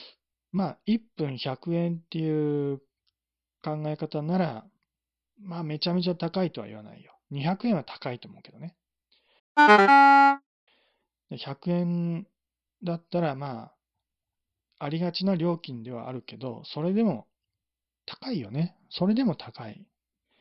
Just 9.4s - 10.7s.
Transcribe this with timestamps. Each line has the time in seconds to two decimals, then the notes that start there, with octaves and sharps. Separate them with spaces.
9.57 D4
9.68 G#3
9.78 G3
9.88 C#4